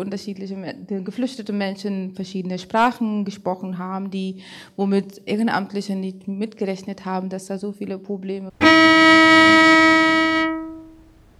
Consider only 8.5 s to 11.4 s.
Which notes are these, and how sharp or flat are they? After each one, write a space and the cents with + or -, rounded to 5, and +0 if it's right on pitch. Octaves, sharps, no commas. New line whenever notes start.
E4 -45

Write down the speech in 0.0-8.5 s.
unterschiedliche geflüchtete Menschen verschiedene Sprachen gesprochen haben, die womit Ehrenamtliche nicht mitgerechnet haben, dass da so viele Probleme